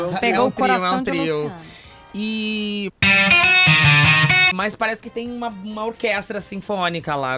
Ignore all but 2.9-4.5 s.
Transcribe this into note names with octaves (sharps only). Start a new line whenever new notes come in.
G3
F4
F#4
D#3
D3
D#3
F#4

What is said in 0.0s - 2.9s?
é um Pegou o trio, é um coração de trio. Luciano. E.